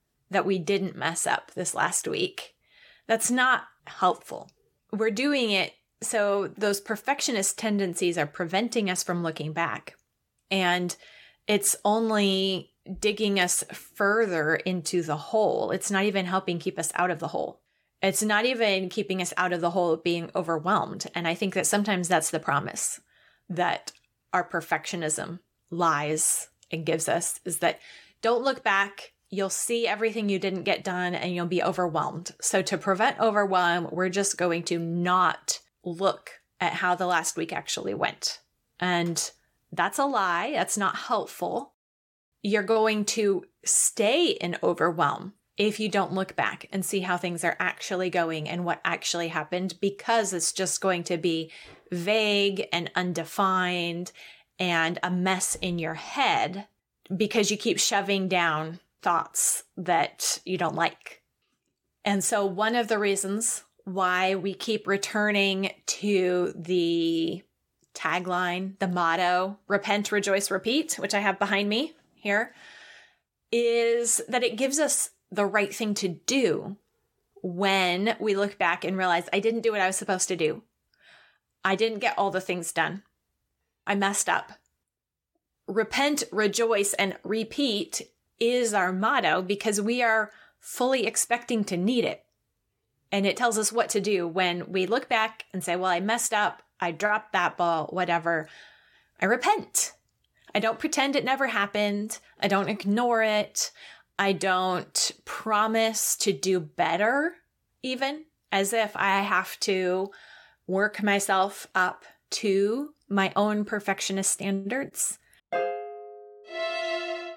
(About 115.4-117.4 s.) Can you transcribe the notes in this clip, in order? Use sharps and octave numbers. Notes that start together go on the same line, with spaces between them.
G#4 C5 F5
F4 E5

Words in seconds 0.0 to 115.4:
that we didn't mess up this last week. That's not helpful. We're doing it so those perfectionist tendencies are preventing us from looking back. And it's only digging us further into the hole. It's not even helping keep us out of the hole. It's not even keeping us out of the hole of being overwhelmed. And I think that sometimes that's the promise that our perfectionism lies and gives us is that don't look back you'll see everything you didn't get done and you'll be overwhelmed. So to prevent overwhelm, we're just going to not look at how the last week actually went. And That's a lie. That's not helpful. You're going to stay in overwhelm if you don't look back and see how things are actually going and what actually happened because it's just going to be vague and undefined and a mess in your head because you keep shoving down thoughts that you don't like. And so one of the reasons why we keep returning to the tagline, the motto, repent, rejoice, repeat, which I have behind me here, is that it gives us the right thing to do when we look back and realize I didn't do what I was supposed to do. I didn't get all the things done. I messed up. Repent, rejoice, and repeat is our motto because we are fully expecting to need it. And it tells us what to do when we look back and say, well, I messed up. I dropped that ball, whatever. I repent. I don't pretend it never happened. I don't ignore it. I don't promise to do better, even as if I have to work myself up to my own perfectionist standards.